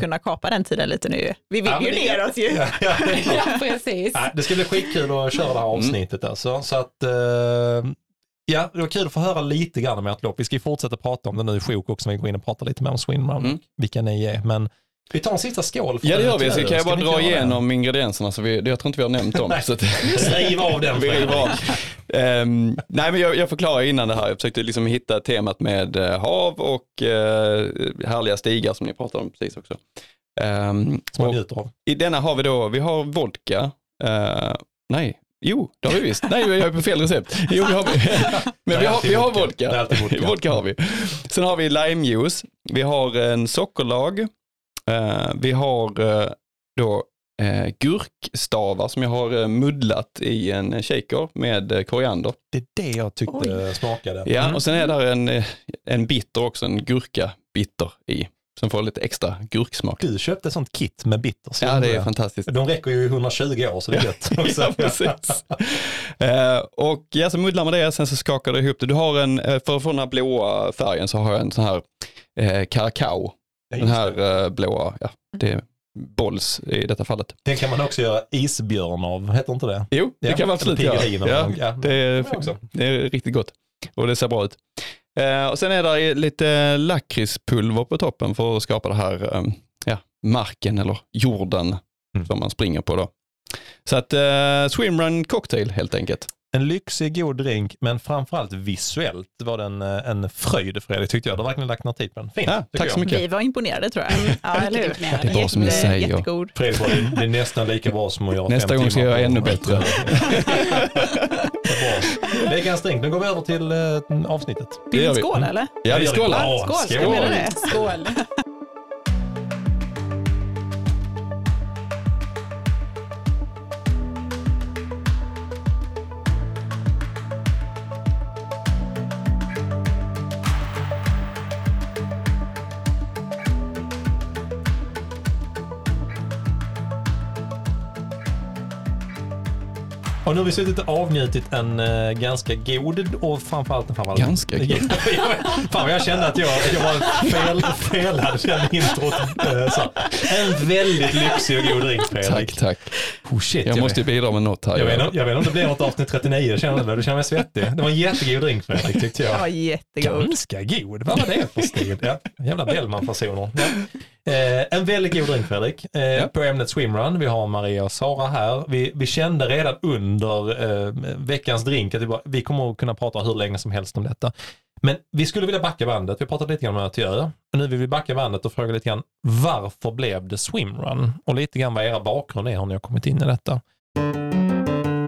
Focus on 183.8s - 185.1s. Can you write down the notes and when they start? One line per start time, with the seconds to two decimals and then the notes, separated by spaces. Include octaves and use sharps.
183.96 D3
184.13 D3
184.32 F#3
184.49 C4
184.66 D3
184.84 D3